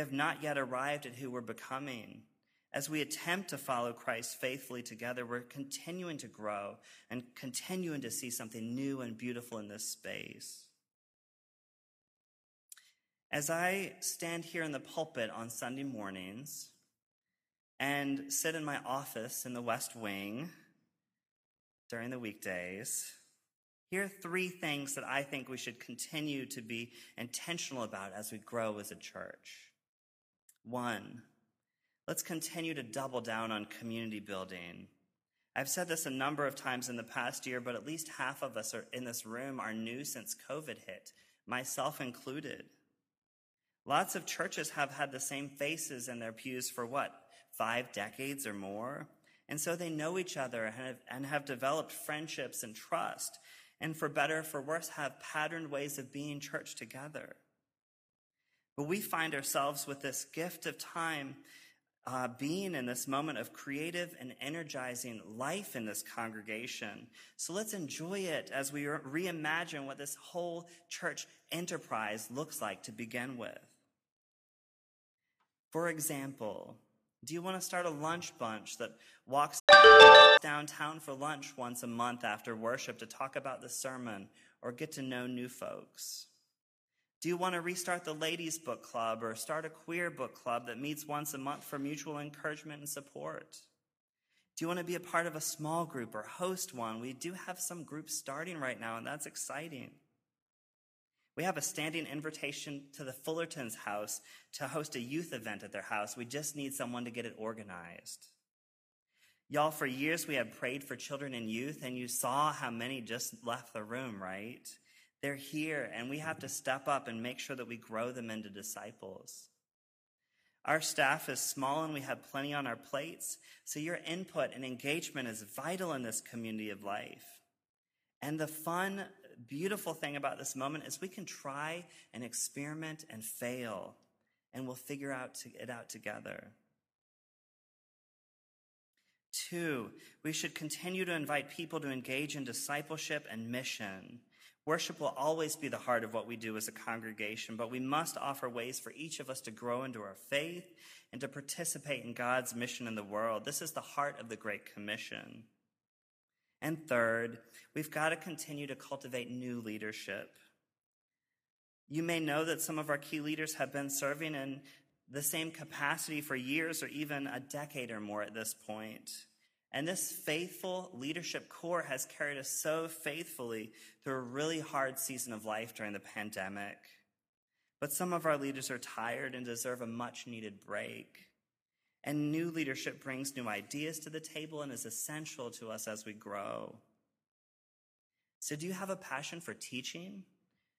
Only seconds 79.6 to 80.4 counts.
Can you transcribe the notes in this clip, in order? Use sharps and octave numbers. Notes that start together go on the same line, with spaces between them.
D5 G5 D6 G6
A4
C5 A5 D6
D5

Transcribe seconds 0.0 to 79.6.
have not yet arrived at who we're becoming. As we attempt to follow Christ faithfully together, we're continuing to grow and continuing to see something new and beautiful in this space. As I stand here in the pulpit on Sunday mornings and sit in my office in the West Wing during the weekdays, here are three things that I think we should continue to be intentional about as we grow as a church. One, let's continue to double down on community building. I've said this a number of times in the past year, but at least half of us in this room are new since COVID hit, myself included. Lots of churches have had the same faces in their pews for what, five decades or more? And so they know each other and have, and have developed friendships and trust and for better for worse have patterned ways of being church together. But we find ourselves with this gift of time uh, being in this moment of creative and energizing life in this congregation. So let's enjoy it as we reimagine what this whole church enterprise looks like to begin with. For example, do you want to start a lunch bunch that walks